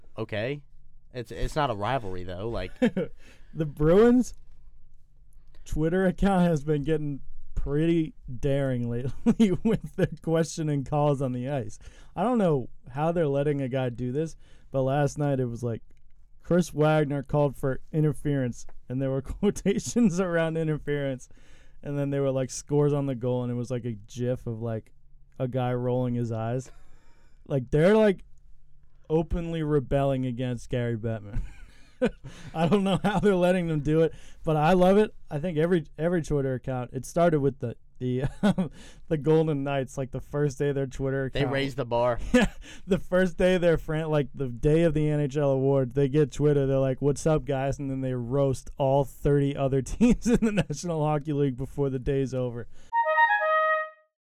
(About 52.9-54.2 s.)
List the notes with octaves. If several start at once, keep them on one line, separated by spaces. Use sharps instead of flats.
A#5
D#5
A#5
G#5
D#5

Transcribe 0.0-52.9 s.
Okay, it's it's not a rivalry though. Like, the Bruins Twitter account has been getting pretty daring lately with their questioning calls on the ice. I don't know how they're letting a guy do this, but last night it was like Chris Wagner called for interference, and there were quotations around interference, and then they were like scores on the goal, and it was like a gif of like a guy rolling his eyes. Like they're like openly rebelling against Gary Bettman. I don't know how they're letting them do it, but I love it. I think every every Twitter account. It started with the the the Golden Knights, like the first day of their Twitter they account. raised the bar. Yeah, the first day of their friend, like the day of the NHL award, they get Twitter. They're like, "What's up, guys?" And then they roast all thirty other teams in the National Hockey League before the day's over.